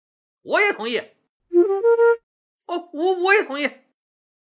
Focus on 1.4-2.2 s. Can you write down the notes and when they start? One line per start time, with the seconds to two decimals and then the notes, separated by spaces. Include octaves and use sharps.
1.52 F4
1.62 A4
1.67 G4
1.81 A#4
1.97 A#4